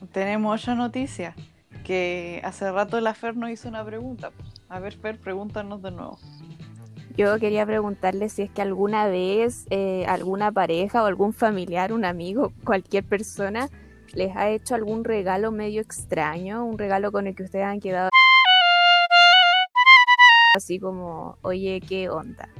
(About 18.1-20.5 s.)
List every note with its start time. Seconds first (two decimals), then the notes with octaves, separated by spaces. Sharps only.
18.12 C6
18.45 F#5
18.61 F5
19.10 F5
19.33 F#5
19.43 F5
19.53 F#5
19.76 B5
19.85 C6
19.97 B5
20.07 B5
20.18 B5
20.29 A#5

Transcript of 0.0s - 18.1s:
Tenemos otra noticia. Que hace rato la Fer nos hizo una pregunta. A ver, Fer, pregúntanos de nuevo. Yo quería preguntarle si es que alguna vez eh, alguna pareja o algún familiar, un amigo, cualquier persona les ha hecho algún regalo medio extraño, un regalo con el que ustedes han quedado